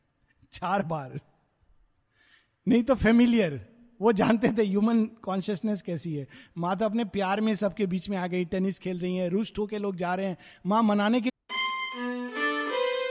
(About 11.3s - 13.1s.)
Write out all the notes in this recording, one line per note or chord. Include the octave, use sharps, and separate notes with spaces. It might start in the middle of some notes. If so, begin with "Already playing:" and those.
C6
B3
D4 A4
B4 C5